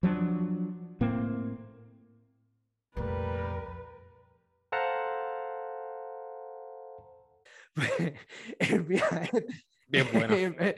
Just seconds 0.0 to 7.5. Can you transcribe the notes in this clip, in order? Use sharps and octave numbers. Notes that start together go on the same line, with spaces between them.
F3 F#3 C4 D4
A2 A#3 C4
C2 F2 A#2 G3 A3 A#4 B4
A4 C5 F5 F#5 A5 A#5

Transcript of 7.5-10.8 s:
Pues, el viaje, Bien bueno.